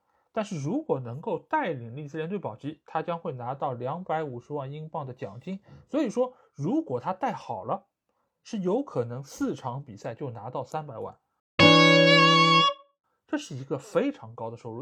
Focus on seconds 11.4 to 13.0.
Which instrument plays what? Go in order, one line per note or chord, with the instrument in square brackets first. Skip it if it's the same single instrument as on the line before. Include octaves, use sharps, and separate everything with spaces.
[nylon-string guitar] E3 D4 [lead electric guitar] C#5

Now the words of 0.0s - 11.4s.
但是如果能够带领利兹联队保级，他将会拿到两百五十万英镑的奖金。所以说，如果他带好了，是有可能四场比赛就拿到三百万，